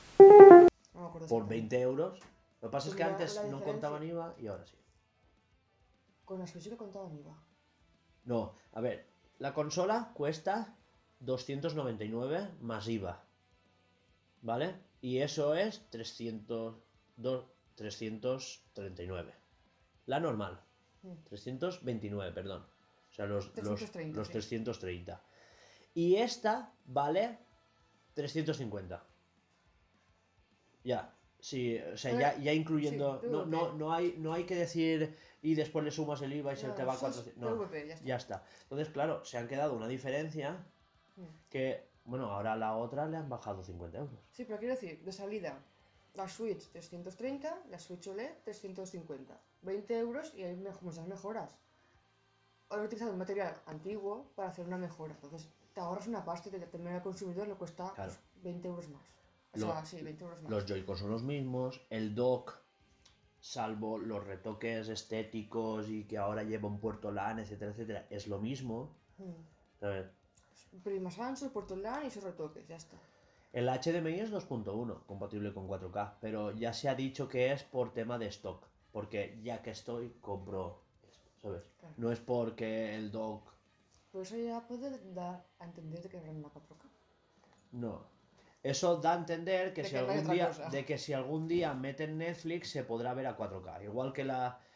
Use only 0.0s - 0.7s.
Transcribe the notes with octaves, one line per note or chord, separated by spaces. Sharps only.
G4
G#4
G4
F4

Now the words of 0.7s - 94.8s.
No me acuerdo por exactamente. 20 euros. Lo que pasa es que La- antes la no contaban IVA y ahora sí. Con la Switch le contaban IVA. No, a ver, la consola cuesta 299 más IVA. ¿Vale? Y eso es 300, do- 339. La normal. Mm. 329, perdón. O sea, los, los- 330, los sí. 330. Y esta vale 350. Ya. Sí, o sea, ya, ya incluyendo. sí, no, no, no, hay, no hay que decir y después le sumas el IVA y se No, te va a eso es 400. No, ya está. ya está. Entonces, claro, se han quedado una diferencia Mm. que, bueno, ahora a la otra le han bajado 50 euros. Sí, pero quiero decir, de salida, la Switch 330, la Switch OLED 350. 20 euros y hay muchas mejoras. Han utilizado un material antiguo para hacer una mejora. Entonces, te ahorras una pasta y te termina al consumidor le cuesta Claro. pues, 20 euros más. O Lo- sea, sí, 20 euros más. Los Joy-Con son los mismos, el dock, salvo los retoques estéticos y que ahora lleva un puerto LAN, etcétera, etcétera, es lo mismo. Mm. ¿sabes? Primas anchos, puertos LAN y sus retoques, ya está. El HDMI es 2.1, compatible con 4K, pero ya se ha dicho que es por tema de stock, porque ya que estoy, compro esto, ¿sabes? Claro. No es porque el dock... Por eso ya puede dar a entender de que habrá una 4K. No. Eso da a entender que De si que algún día, cosa. de que si algún día meten Netflix se podrá ver a 4K, igual que la,